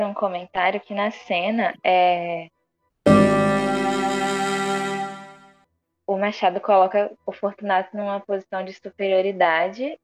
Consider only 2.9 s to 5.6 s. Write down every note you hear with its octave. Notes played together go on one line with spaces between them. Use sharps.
G#1 G3 D5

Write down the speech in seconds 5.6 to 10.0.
o Machado coloca o Fortunato numa posição de superioridade